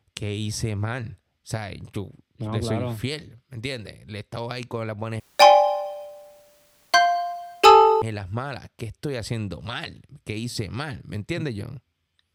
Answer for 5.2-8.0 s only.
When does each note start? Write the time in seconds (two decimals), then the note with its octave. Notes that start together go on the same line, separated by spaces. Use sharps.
5.39 D5 G5 G#5 C6
6.94 F5 C6 G6
7.64 G4 A4 G#5 A5 D#6 E6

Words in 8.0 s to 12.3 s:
y las malas. ¿Qué estoy haciendo mal? ¿Qué hice mal? ¿Me entiendes, John?